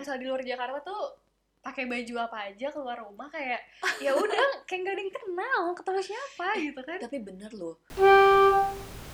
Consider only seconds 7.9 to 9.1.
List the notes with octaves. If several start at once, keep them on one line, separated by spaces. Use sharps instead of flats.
G4